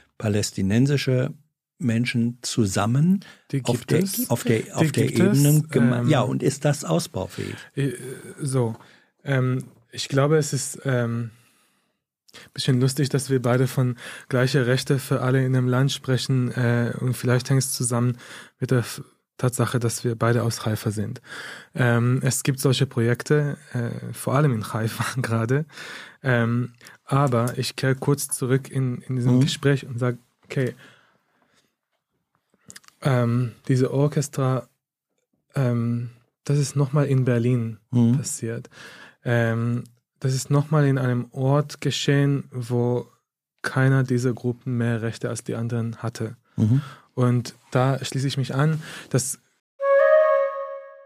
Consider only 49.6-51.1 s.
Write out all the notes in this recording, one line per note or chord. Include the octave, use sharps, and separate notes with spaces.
C#5
D#5
C#5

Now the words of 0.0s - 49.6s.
palästinensische Menschen zusammen auf der, auf der, auf der Ebene, ähm, ja, und ist das ausbaufähig? Äh, so, ähm, ich glaube, es ist ähm, bisschen lustig, dass wir beide von gleiche Rechte für alle in einem Land sprechen äh, und vielleicht hängt es zusammen mit der Tatsache, dass wir beide aus Haifa sind. Ähm, es gibt solche Projekte, äh, vor allem in Haifa gerade. Ähm, aber ich kehre kurz zurück in, in diesem mhm. Gespräch und sage, okay, ähm, diese Orchestra, ähm, das ist nochmal in Berlin mhm. passiert. Ähm, das ist nochmal in einem Ort geschehen, wo keiner dieser Gruppen mehr Rechte als die anderen hatte. Mhm. Und da schließe ich mich an, dass